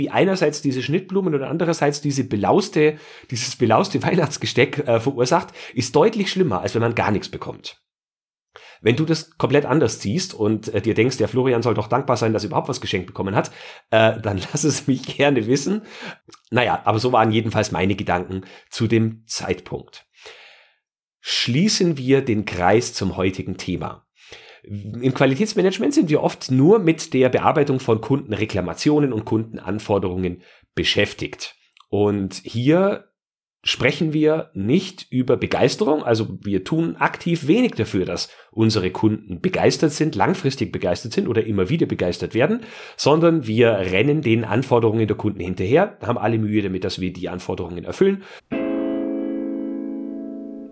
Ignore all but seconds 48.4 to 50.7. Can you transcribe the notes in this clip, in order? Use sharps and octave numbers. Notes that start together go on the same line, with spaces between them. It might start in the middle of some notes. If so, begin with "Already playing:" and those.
A3 B3 C#4 E4 G#4 C5